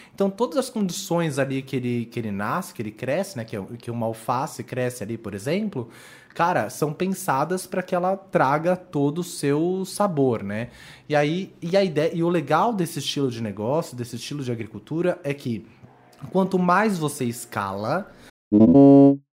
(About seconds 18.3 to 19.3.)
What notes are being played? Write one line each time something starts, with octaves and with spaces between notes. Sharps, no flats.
G#2
A2
E2
C#3